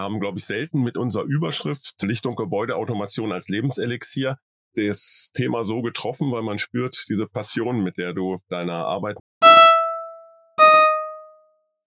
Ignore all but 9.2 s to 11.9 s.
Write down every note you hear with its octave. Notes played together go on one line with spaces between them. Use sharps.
E5
D#5